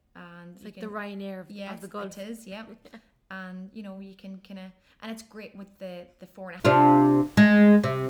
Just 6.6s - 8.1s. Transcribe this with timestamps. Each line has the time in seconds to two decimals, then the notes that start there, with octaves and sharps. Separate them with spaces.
6.65 C3 D4 F4
7.37 G#3
7.84 C3